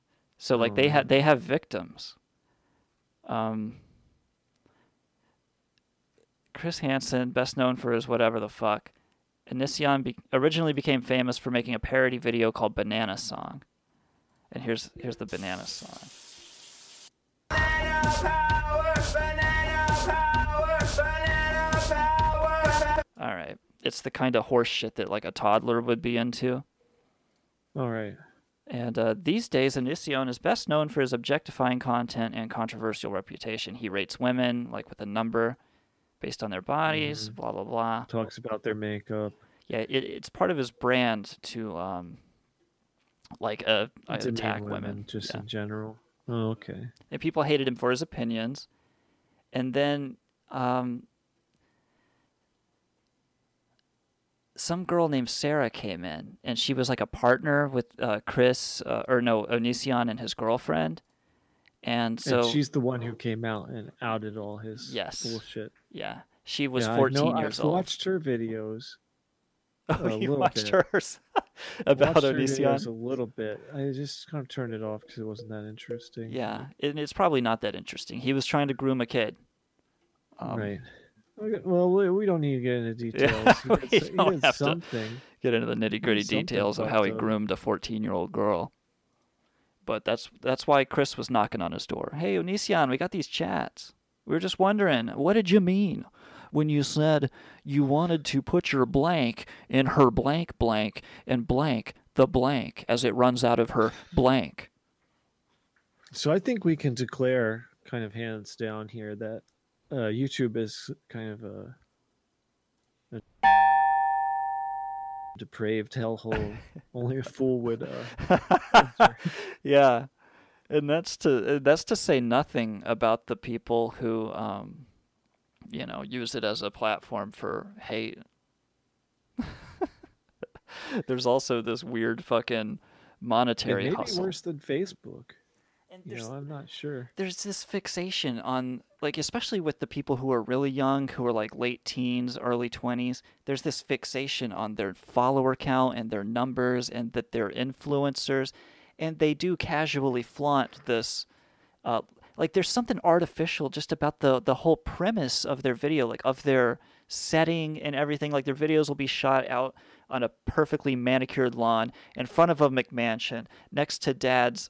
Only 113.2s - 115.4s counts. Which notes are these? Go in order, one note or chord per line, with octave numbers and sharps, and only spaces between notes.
G5 A#5 A6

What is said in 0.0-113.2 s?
So like they had they have victims. Um, Chris Hansen, best known for his whatever the fuck. Onision be- originally became famous for making a parody video called Banana Song. And here's here's the Banana Song. All right. It's the kind of horse shit that like a toddler would be into. All right. And uh, these days, Onision is best known for his objectifying content and controversial reputation. He rates women like with a number based on their bodies, blah blah blah. Talks about their makeup. Yeah, it, it's part of his brand to um, like uh, demean attack women. just Yeah. in general. Oh, okay. and people hated him for his opinions. And then um, some girl named Sarah came in, and she was like a partner with uh, Chris, uh, or no, Onision and his girlfriend. And so and she's the one who came out and outed all his Yes. bullshit. yeah, she was Yeah, I 14 know- years I've old. watched her videos. Oh, you watched bit. hers about Watched her Onision? a little bit. I just kind of turned it off because it wasn't that interesting. Yeah, and it's probably not that interesting. He was trying to groom a kid. Um, right. Okay, Well, we, we don't need to get into details. Yeah, he we did, don't did have something. to get into the nitty gritty details of how he groomed a 14 year old girl. But that's that's why Chris was knocking on his door. Hey, Onision, we got these chats. We were just wondering, what did you mean when you said you wanted to put your blank in her blank blank and blank the blank as it runs out of her blank? So I think we can declare, kind of hands down here, that uh, YouTube is kind of a a